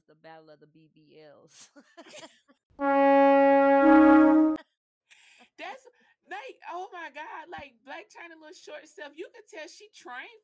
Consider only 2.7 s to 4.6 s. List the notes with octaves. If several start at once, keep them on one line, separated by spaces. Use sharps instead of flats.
C#4
D#4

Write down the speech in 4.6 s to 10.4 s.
that's like, oh my god, like Black China little short self. You could tell she trained